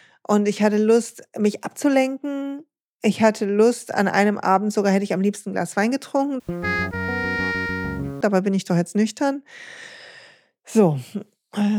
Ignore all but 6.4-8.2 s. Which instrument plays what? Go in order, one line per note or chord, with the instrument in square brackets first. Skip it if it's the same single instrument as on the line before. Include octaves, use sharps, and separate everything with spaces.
[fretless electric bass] F3
[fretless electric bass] F#2 [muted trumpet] G#4
[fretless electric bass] F#2
[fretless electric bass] F#2 [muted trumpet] A#4
[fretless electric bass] B3
F#2
F#2
F#2
F#2
C#2
C#3